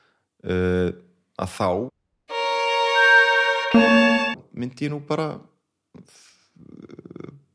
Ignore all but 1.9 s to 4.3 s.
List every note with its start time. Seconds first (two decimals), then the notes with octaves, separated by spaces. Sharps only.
2.31 A#4 C#5
2.96 G6
3.74 A#3 C#5 A5 F7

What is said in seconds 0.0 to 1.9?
Uh, að þá